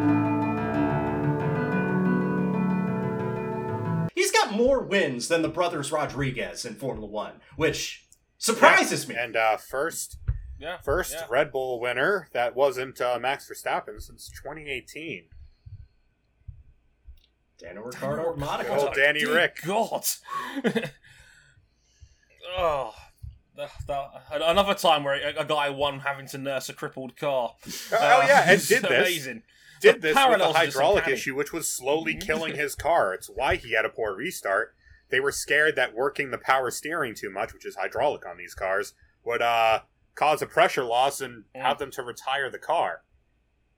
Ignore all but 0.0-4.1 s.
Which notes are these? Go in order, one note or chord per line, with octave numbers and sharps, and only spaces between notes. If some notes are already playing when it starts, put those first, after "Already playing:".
Already playing: A1 A2 D4
A3
A3
A3
D2
D2
D3
E1
D3
E1
B3
F#3
D3
B3
B3
F#3
A3
A3
B2
B2
B2
A3
A3
A2
E3